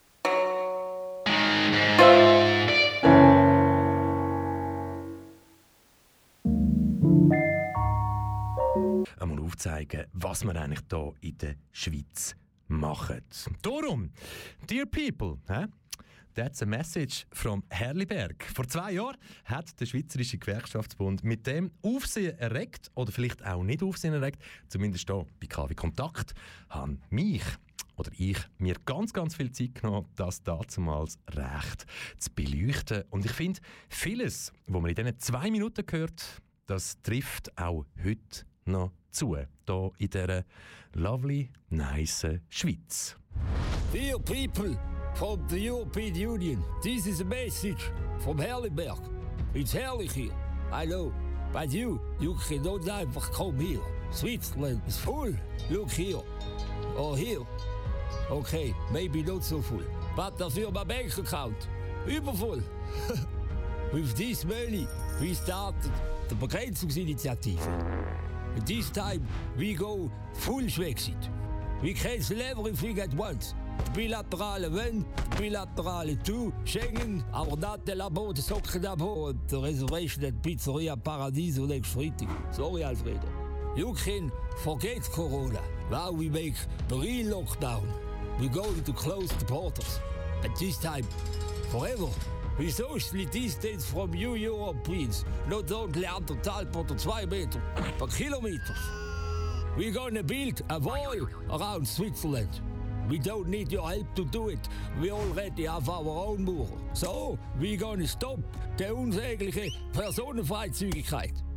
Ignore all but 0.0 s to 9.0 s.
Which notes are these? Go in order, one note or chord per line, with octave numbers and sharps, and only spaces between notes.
F#3
D#3 G#3
G#2
F4 C5 E5
D5
F#1 E3 C#4
D2 D#3 F#3 G#3 A#3
G2 D3 D#3 F3 D4 E4
D#5 F#5 A6 C7
C#2 G#2 F#5 A#5 C#6
C5 D5 A#5
G#3 F#4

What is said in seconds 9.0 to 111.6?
einmal aufzeigen, was wir eigentlich hier in der Schweiz machen. Darum, dear people, hä? That's a message from Herliberg. Vor zwei Jahren hat der Schweizerische Gewerkschaftsbund mit dem Aufsehen erregt, oder vielleicht auch nicht Aufsehen erregt, zumindest hier bei KW Kontakt, haben mich oder ich mir ganz, ganz viel Zeit genommen, das dazumals recht zu beleuchten. Und ich finde, vieles, was man in diesen zwei Minuten hört, das trifft auch heute noch zu, hier in dieser lovely, nice Schweiz. Dear people from the European Union, this is a message from Herliberg. It's herrlich here, I know. But you, you cannot einfach come here. Switzerland is full. Look here. Or here. Okay, maybe not so full. But dafür my bank account. Übervoll. With this money, we started the Begrenzungsinitiative. This time, we go full Schwexit. We cancel everything at once. Bilaterale wenn, bilaterale tu, Schengen, aber dat de Labo, de Socken Labo, und the Reservation at Pizzeria Paradiso next Freitag. Sorry, Alfredo. Can forget Corona. Now we make the real lockdown. We're going to close the borders. But this time, forever. We socially distance from you Europeans. Not only anderthalb oder zwei Meter, but kilometers. We're gonna build a wall around Switzerland. We don't need your help to do it. We already have our own mur. So, we're gonna stop the unsägliche Personenfreizügigkeit.